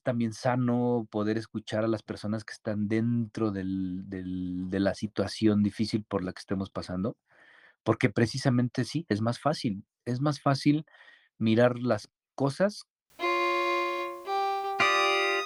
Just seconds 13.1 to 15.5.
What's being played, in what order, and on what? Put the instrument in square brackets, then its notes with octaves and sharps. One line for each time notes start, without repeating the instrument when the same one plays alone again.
[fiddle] F4 C#5
G4
[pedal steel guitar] F4 G4 D5 [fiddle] D#6